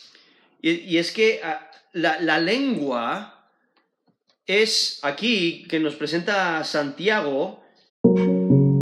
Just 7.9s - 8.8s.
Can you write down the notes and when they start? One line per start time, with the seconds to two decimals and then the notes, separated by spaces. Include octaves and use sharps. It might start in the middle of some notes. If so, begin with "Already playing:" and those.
8.04 F#3 A#4
8.27 C#4
8.50 C#3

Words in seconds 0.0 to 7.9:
Y, es que ah, la, la lengua es aquí que nos presenta Santiago,